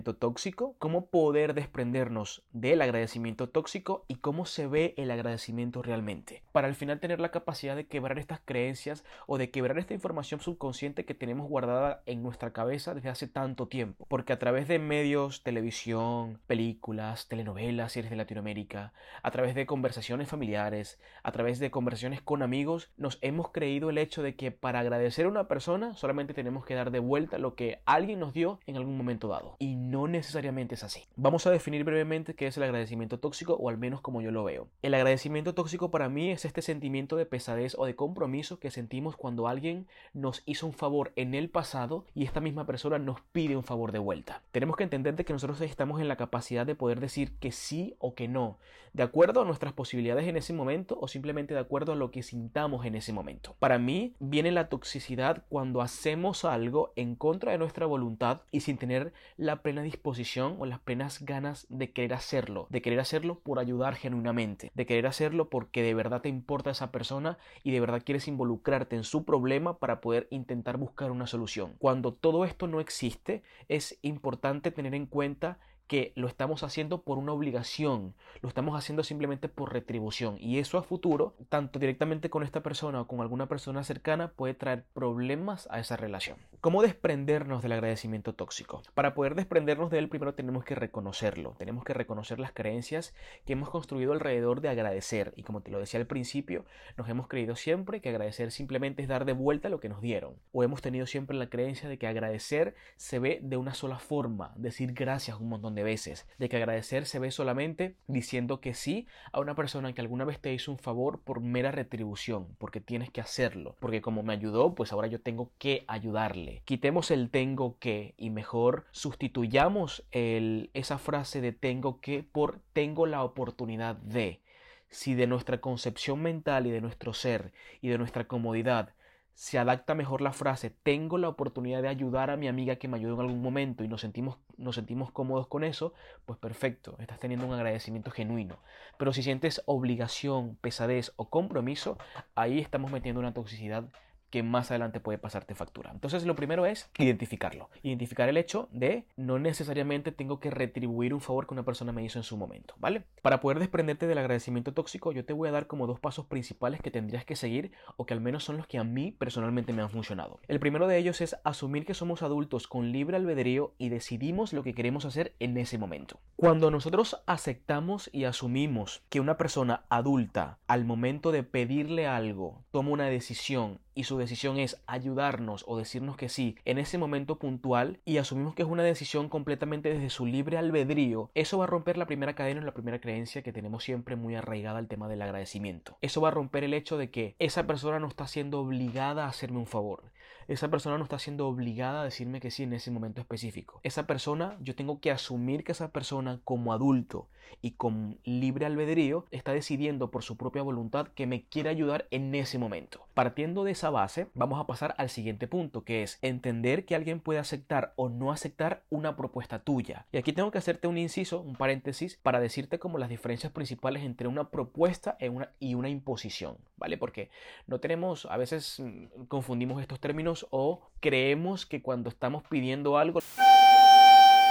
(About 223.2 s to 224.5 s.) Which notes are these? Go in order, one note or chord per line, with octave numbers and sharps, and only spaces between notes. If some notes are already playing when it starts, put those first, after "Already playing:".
G5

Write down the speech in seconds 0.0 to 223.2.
Tóxico, cómo poder desprendernos del agradecimiento tóxico y cómo se ve el agradecimiento realmente. Para al final tener la capacidad de quebrar estas creencias o de quebrar esta información subconsciente que tenemos guardada en nuestra cabeza desde hace tanto tiempo. Porque a través de medios, televisión, películas, telenovelas, series de Latinoamérica, a través de conversaciones familiares, a través de conversaciones con amigos, nos hemos creído el hecho de que para agradecer a una persona solamente tenemos que dar de vuelta lo que alguien nos dio en algún momento dado. Y no necesariamente es así. Vamos a definir brevemente qué es el agradecimiento tóxico o al menos como yo lo veo. El agradecimiento tóxico para mí es este sentimiento de pesadez o de compromiso que sentimos cuando alguien nos hizo un favor en el pasado y esta misma persona nos pide un favor de vuelta. Tenemos que entender de que nosotros estamos en la capacidad de poder decir que sí o que no, de acuerdo a nuestras posibilidades en ese momento o simplemente de acuerdo a lo que sintamos en ese momento. Para mí viene la toxicidad cuando hacemos algo en contra de nuestra voluntad y sin tener la plena disposición o las plenas ganas de querer hacerlo, de querer hacerlo por ayudar genuinamente, de querer hacerlo porque de verdad te importa esa persona y de verdad quieres involucrarte en su problema para poder intentar buscar una solución. Cuando todo esto no existe, es importante tener en cuenta que lo estamos haciendo por una obligación, lo estamos haciendo simplemente por retribución y eso a futuro, tanto directamente con esta persona o con alguna persona cercana, puede traer problemas a esa relación. ¿Cómo desprendernos del agradecimiento tóxico? Para poder desprendernos de él primero tenemos que reconocerlo, tenemos que reconocer las creencias que hemos construido alrededor de agradecer y como te lo decía al principio, nos hemos creído siempre que agradecer simplemente es dar de vuelta lo que nos dieron o hemos tenido siempre la creencia de que agradecer se ve de una sola forma, decir gracias un montón de veces, de que agradecer se ve solamente diciendo que sí a una persona que alguna vez te hizo un favor por mera retribución, porque tienes que hacerlo, porque como me ayudó, pues ahora yo tengo que ayudarle. Quitemos el tengo que y mejor sustituyamos el, esa frase de tengo que por tengo la oportunidad de. Si de nuestra concepción mental y de nuestro ser y de nuestra comodidad se adapta mejor la frase tengo la oportunidad de ayudar a mi amiga que me ayudó en algún momento y nos sentimos, nos sentimos cómodos con eso, pues perfecto, estás teniendo un agradecimiento genuino. Pero si sientes obligación, pesadez o compromiso, ahí estamos metiendo una toxicidad que más adelante puede pasarte factura. Entonces lo primero es identificarlo. Identificar el hecho de no necesariamente tengo que retribuir un favor que una persona me hizo en su momento, ¿vale? Para poder desprenderte del agradecimiento tóxico, yo te voy a dar como dos pasos principales que tendrías que seguir o que al menos son los que a mí personalmente me han funcionado. El primero de ellos es asumir que somos adultos con libre albedrío y decidimos lo que queremos hacer en ese momento. Cuando nosotros aceptamos y asumimos que una persona adulta al momento de pedirle algo toma una decisión y su decisión es ayudarnos o decirnos que sí en ese momento puntual y asumimos que es una decisión completamente desde su libre albedrío, eso va a romper la primera cadena o la primera creencia que tenemos siempre muy arraigada al tema del agradecimiento. Eso va a romper el hecho de que esa persona no está siendo obligada a hacerme un favor. Esa persona no está siendo obligada a decirme que sí en ese momento específico. Esa persona, yo tengo que asumir que esa persona como adulto y con libre albedrío está decidiendo por su propia voluntad que me quiere ayudar en ese momento. Partiendo de esa base, vamos a pasar al siguiente punto, que es entender que alguien puede aceptar o no aceptar una propuesta tuya. Y aquí tengo que hacerte un inciso, un paréntesis, para decirte como las diferencias principales entre una propuesta y una imposición, ¿vale? Porque no tenemos, a veces mm, confundimos estos términos o creemos que cuando estamos pidiendo algo